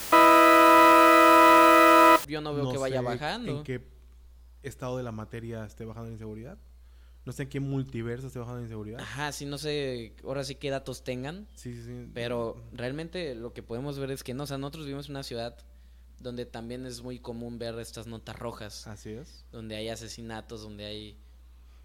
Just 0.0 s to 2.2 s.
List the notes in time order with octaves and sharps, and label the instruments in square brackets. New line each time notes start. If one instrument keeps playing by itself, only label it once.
[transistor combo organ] E4 B4 D#5